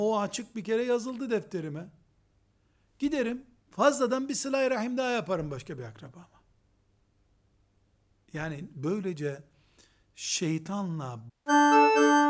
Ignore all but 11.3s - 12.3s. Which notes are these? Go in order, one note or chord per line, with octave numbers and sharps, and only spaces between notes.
D4 G6
A4 E6
D4 G6